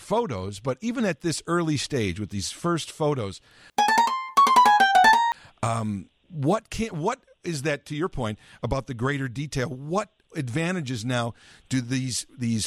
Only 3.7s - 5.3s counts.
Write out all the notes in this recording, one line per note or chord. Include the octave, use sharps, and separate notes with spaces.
G#5
A5
A#5
C6
C#6
C6
B5
G#5
G5
F#5
A5
A#5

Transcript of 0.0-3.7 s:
photos, but even at this early stage with these first photos,